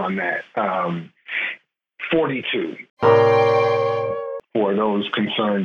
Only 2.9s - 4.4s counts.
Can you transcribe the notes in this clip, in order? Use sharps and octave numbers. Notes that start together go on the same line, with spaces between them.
A2 C3 A#4 C#5 D5 G5 C6